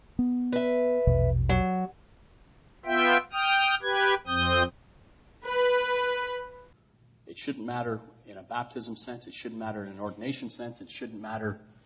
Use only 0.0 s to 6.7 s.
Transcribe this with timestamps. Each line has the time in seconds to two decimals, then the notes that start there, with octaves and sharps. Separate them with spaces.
0.19 B3
0.52 B4 E5
1.07 A#1 E2 B2
1.49 F#3
2.85 B3 F4 E5 G5
3.33 G5 D#6 F6
3.82 G4 B4 G#6
4.27 F2 C4 D#6 G6
5.45 B4